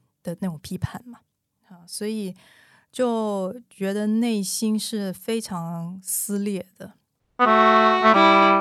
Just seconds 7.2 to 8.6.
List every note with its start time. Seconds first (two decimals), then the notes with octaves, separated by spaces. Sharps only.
7.40 B3
7.46 A3 F#4
8.03 A3
8.14 G3 E4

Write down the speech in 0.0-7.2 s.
的那种批判嘛，啊，所以就觉得内心是非常撕裂的，